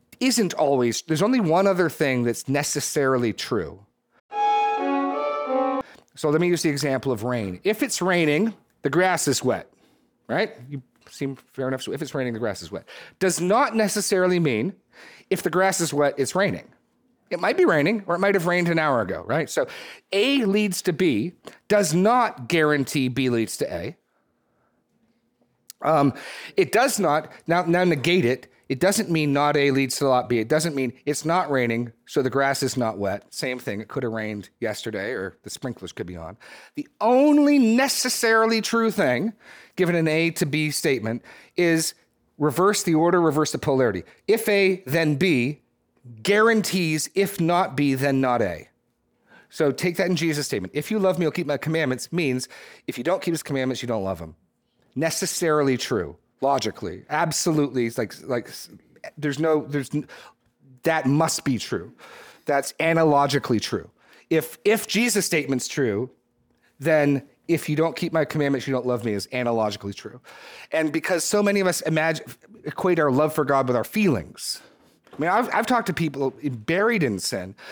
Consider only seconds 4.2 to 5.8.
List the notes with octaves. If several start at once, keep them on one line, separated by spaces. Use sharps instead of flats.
A4 G#5
C#4 F#4
A4 D5
C4 C#4